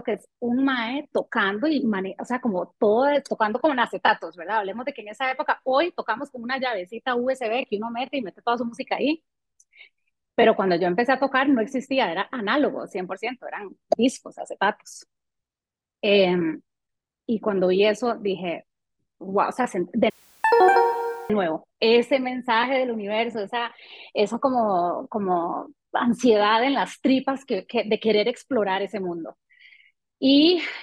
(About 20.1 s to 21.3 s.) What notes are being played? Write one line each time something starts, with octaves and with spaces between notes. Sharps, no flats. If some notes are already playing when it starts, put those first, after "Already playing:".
A5
A#4
F#4
G5
A#4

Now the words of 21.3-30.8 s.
nuevo, ese mensaje del universo, esa, eso como, como ansiedad en las tripas que, que de querer explorar ese mundo. Y